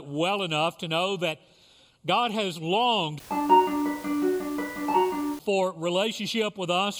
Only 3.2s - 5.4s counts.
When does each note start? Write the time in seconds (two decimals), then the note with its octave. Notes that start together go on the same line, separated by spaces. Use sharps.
3.31 D4 A5
3.49 F#4 A#5
3.67 D4
3.86 B4
4.04 D4
4.22 F#4
4.40 D4
4.58 B4
4.76 D4
4.88 A5
4.94 F#4 A#5
5.12 D4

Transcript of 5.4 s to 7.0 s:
for relationship with us